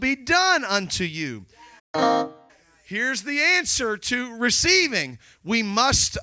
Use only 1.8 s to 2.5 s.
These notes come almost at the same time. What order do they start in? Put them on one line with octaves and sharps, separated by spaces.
D#3 C4 A#3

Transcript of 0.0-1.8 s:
be done unto you.